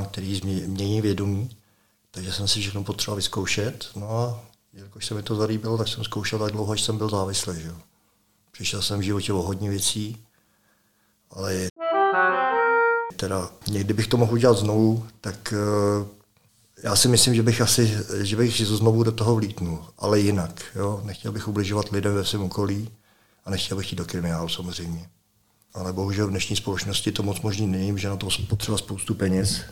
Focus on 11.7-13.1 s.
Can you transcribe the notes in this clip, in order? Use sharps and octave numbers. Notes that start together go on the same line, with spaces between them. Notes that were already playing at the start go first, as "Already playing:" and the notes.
E4
G4
F#3
C4
A#4